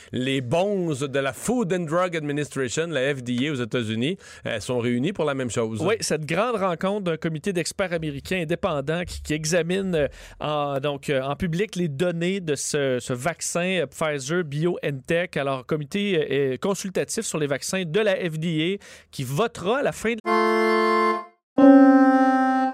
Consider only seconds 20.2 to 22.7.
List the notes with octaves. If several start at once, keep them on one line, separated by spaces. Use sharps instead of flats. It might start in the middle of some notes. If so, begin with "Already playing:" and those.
A3 F4 C6
C4 C#4 C5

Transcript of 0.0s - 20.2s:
les bonzes de la Food and Drug Administration, la FDA aux États-Unis, euh, sont réunis pour la même chose. Oui, cette grande rencontre d'un comité d'experts américains indépendants qui, examine euh, en, donc, euh, en public les données de ce, ce vaccin euh, Pfizer BioNTech. Alors, comité consultatif sur les vaccins de la FDA qui votera à la fin de